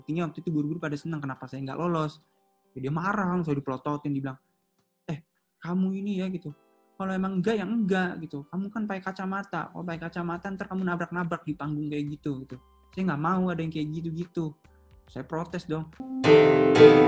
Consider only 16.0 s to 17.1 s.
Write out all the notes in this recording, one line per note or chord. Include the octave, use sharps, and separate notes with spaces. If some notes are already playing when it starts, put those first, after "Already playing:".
Already playing: C4
F2 C3 D#3
F2 B2 D#3 B3